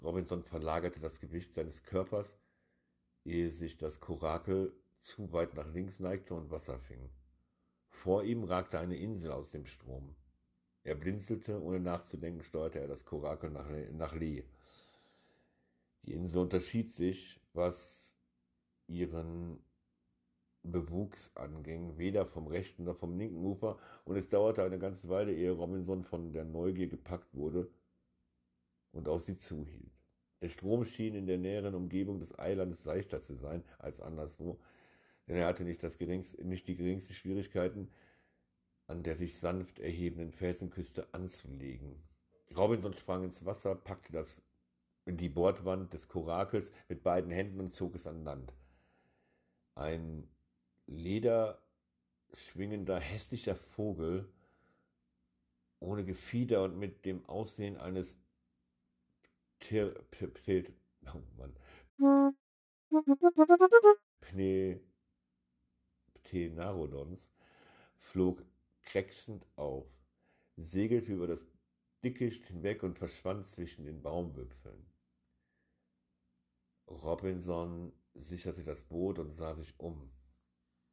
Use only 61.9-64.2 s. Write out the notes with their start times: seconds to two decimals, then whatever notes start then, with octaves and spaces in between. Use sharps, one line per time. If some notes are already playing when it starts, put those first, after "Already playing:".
62.00 C#4
62.92 D#4
63.07 C#4
63.22 F4
63.37 D#4
63.49 F4
63.60 F#4
63.72 A#4
63.83 G#4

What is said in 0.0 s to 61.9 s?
Robinson verlagerte das Gewicht seines Körpers, ehe sich das Korakel zu weit nach links neigte und Wasser fing. Vor ihm ragte eine Insel aus dem Strom. Er blinzelte, ohne nachzudenken, steuerte er das Korakel nach, nach Lee. Die Insel unterschied sich, was ihren Bewuchs anging, weder vom rechten noch vom linken Ufer, und es dauerte eine ganze Weile, ehe Robinson von der Neugier gepackt wurde und auf sie zuhielt. Der Strom schien in der näheren Umgebung des Eilandes seichter zu sein als anderswo, denn er hatte nicht, das geringste, nicht die geringsten Schwierigkeiten, an der sich sanft erhebenden Felsenküste anzulegen. Robinson sprang ins Wasser, packte das in die Bordwand des Korakels mit beiden Händen und zog es an Land. Ein lederschwingender, hässlicher Vogel ohne Gefieder und mit dem Aussehen eines oh